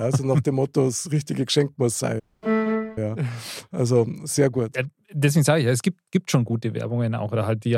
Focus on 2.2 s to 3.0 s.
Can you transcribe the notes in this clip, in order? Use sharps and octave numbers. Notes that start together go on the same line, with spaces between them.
A3